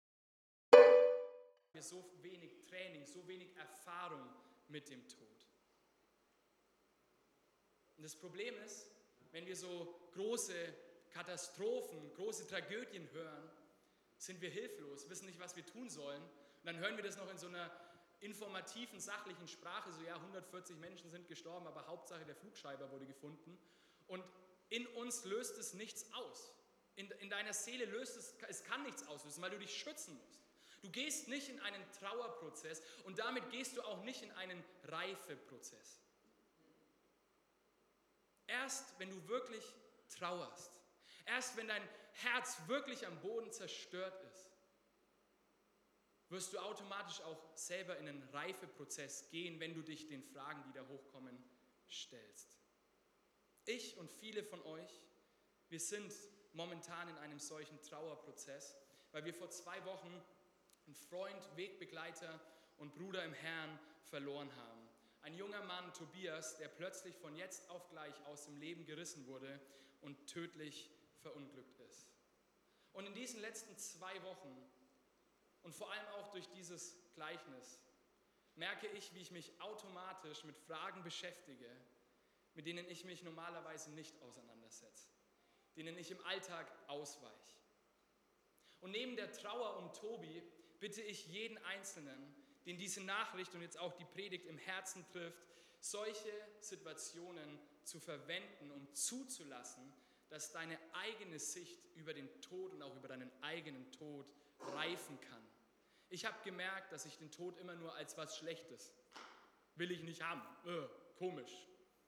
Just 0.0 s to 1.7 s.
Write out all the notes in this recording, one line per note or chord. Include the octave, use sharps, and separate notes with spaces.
B4 D5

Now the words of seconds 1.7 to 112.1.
wir so wenig Training, so wenig Erfahrung mit dem Tod. Und das Problem ist, wenn wir so große Katastrophen, große Tragödien hören, sind wir hilflos, wissen nicht, was wir tun sollen. Und dann hören wir das noch in so einer informativen, sachlichen Sprache, so ja, 140 Menschen sind gestorben, aber Hauptsache der Flugschreiber wurde gefunden. Und in uns löst es nichts aus. In, in deiner Seele löst es, es kann nichts auslösen, weil du dich schützen musst. Du gehst nicht in einen Trauerprozess und damit gehst du auch nicht in einen Reifeprozess. Erst wenn du wirklich trauerst, erst wenn dein Herz wirklich am Boden zerstört ist, wirst du automatisch auch selber in einen Reifeprozess gehen, wenn du dich den Fragen, die da hochkommen, stellst. Ich und viele von euch, wir sind momentan in einem solchen Trauerprozess, weil wir vor zwei Wochen einen Freund, Wegbegleiter und Bruder im Herrn verloren haben. Ein junger Mann, Tobias, der plötzlich von jetzt auf gleich aus dem Leben gerissen wurde und tödlich verunglückt ist. Und in diesen letzten zwei Wochen und vor allem auch durch dieses Gleichnis merke ich, wie ich mich automatisch mit Fragen beschäftige, mit denen ich mich normalerweise nicht auseinandersetze, denen ich im Alltag ausweiche. Und neben der Trauer um Tobi bitte ich jeden Einzelnen, den diese Nachricht und jetzt auch die Predigt im Herzen trifft, solche Situationen zu verwenden, um zuzulassen, dass deine eigene Sicht über den Tod und auch über deinen eigenen Tod reifen kann. Ich habe gemerkt, dass ich den Tod immer nur als was Schlechtes will ich nicht haben, äh, komisch,